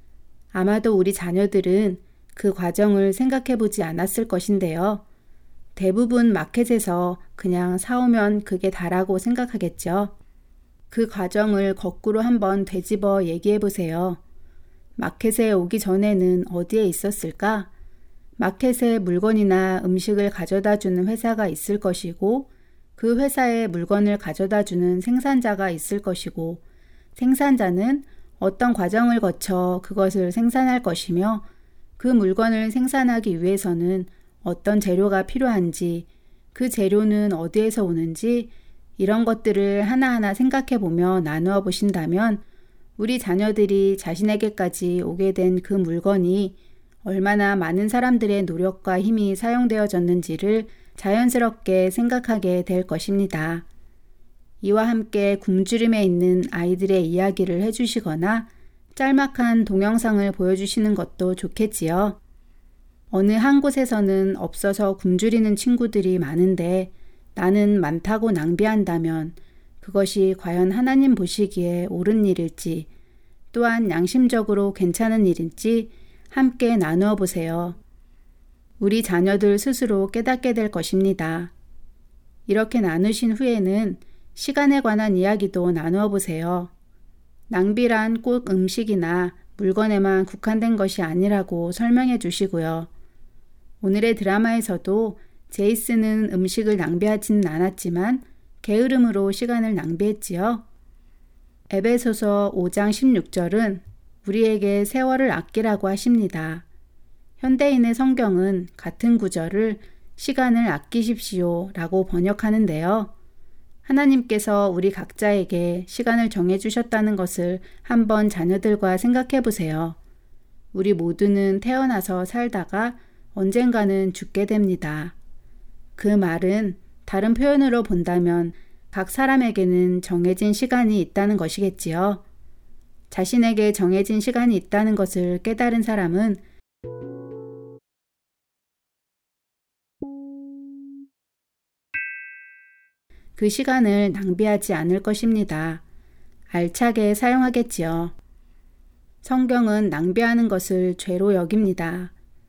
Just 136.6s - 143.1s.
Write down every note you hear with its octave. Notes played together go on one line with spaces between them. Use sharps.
B2 F4 A4 B4
C#4 F#4
A4
C#4
G6 B6 C#7 D#7 E7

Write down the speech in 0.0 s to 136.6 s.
아마도 우리 자녀들은 그 과정을 생각해 보지 않았을 것인데요. 대부분 마켓에서 그냥 사오면 그게 다라고 생각하겠죠. 그 과정을 거꾸로 한번 되짚어 얘기해 보세요. 마켓에 오기 전에는 어디에 있었을까? 마켓에 물건이나 음식을 가져다 주는 회사가 있을 것이고, 그 회사에 물건을 가져다 주는 생산자가 있을 것이고, 생산자는 어떤 과정을 거쳐 그것을 생산할 것이며, 그 물건을 생산하기 위해서는 어떤 재료가 필요한지, 그 재료는 어디에서 오는지 이런 것들을 하나하나 생각해 보며 나누어 보신다면 우리 자녀들이 자신에게까지 오게 된 그 물건이 얼마나 많은 사람들의 노력과 힘이 사용되어졌는지를 자연스럽게 생각하게 될 것입니다. 이와 함께 굶주림에 있는 아이들의 이야기를 해주시거나 짤막한 동영상을 보여주시는 것도 좋겠지요. 어느 한 곳에서는 없어서 굶주리는 친구들이 많은데 나는 많다고 낭비한다면 그것이 과연 하나님 보시기에 옳은 일일지 또한 양심적으로 괜찮은 일인지 함께 나누어 보세요. 우리 자녀들 스스로 깨닫게 될 것입니다. 이렇게 나누신 후에는 시간에 관한 이야기도 나누어 보세요. 낭비란 꼭 음식이나 물건에만 국한된 것이 아니라고 설명해 주시고요. 오늘의 드라마에서도 제이스는 음식을 낭비하지는 않았지만 게으름으로 시간을 낭비했지요. 에베소서 5장 16절은 우리에게 세월을 아끼라고 하십니다. 현대인의 성경은 같은 구절을 시간을 아끼십시오 라고 번역하는데요. 하나님께서 우리 각자에게 시간을 정해주셨다는 것을 한번 자녀들과 생각해 보세요. 우리 모두는 태어나서 살다가 언젠가는 죽게 됩니다. 그 말은 다른 표현으로 본다면 각 사람에게는 정해진 시간이 있다는 것이겠지요. 자신에게 정해진 시간이 있다는 것을 깨달은 사람은